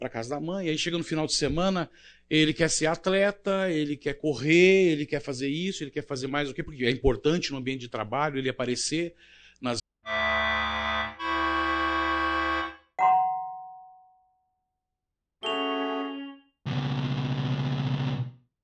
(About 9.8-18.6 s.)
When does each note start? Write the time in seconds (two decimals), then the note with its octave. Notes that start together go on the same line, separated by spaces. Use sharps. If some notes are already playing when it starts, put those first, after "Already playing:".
10.05 D2 G#2 A3 E5 D6
11.19 D2 E4 C5 B5 C#6
12.99 F#5 A#5 C6
15.43 A3 C#4 F#4 G#4 F7 G7
16.66 C#2 B2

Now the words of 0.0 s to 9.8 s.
para a casa da mãe. Aí chega no final de semana, ele quer ser atleta, ele quer correr, ele quer fazer isso, ele quer fazer mais o quê? Porque é importante no ambiente de trabalho ele aparecer nas